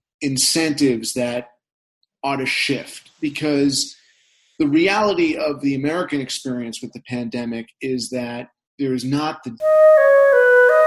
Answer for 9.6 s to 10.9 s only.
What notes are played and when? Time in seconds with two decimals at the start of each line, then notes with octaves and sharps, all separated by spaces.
9.61 D#5
9.97 C#5
10.33 B4
10.69 D#5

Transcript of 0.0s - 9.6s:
incentives that ought to shift? Because the reality of the American experience with the pandemic is that there is not the